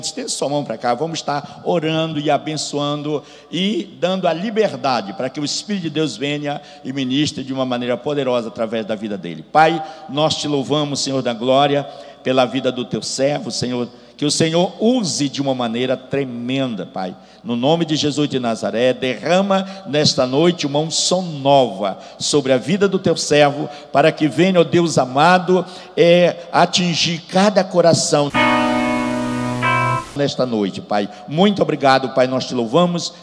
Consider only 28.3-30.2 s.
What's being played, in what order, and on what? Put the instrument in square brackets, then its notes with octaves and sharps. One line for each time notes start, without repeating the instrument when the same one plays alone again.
[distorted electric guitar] B2 [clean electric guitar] B3 D4 D#4
[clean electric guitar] E4 C5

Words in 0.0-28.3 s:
estenda sua mão para cá, vamos estar orando e abençoando e dando a liberdade para que o Espírito de Deus venha e ministre de uma maneira poderosa através da vida dele. Pai, nós te louvamos, Senhor da glória, pela vida do teu servo, Senhor que o Senhor use de uma maneira tremenda, Pai. No nome de Jesus de Nazaré, derrama nesta noite uma unção nova sobre a vida do teu servo, para que venha, ó Deus amado, é, atingir cada coração